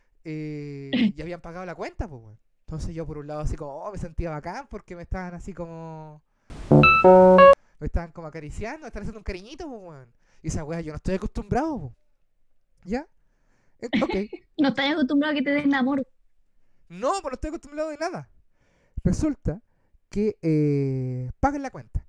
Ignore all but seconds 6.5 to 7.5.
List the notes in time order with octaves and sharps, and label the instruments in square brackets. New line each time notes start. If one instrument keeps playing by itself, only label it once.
[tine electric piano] D2
E6
F#3
C#5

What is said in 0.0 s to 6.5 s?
eh, y habían pagado la cuenta, pues, weón. Entonces yo por un lado así como, oh, me sentía bacán porque me estaban así como,